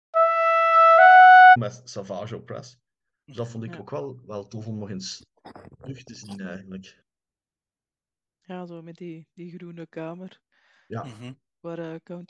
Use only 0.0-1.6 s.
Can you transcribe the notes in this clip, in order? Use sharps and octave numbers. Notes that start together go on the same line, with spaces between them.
E5
F#5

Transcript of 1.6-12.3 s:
met Savage Opress. Dus dat vond ik Ja. ook wel, wel tof om nog eens terug te zien eigenlijk. Ja, zo met die, die groene kamer Ja, Mhm. waar eh, Count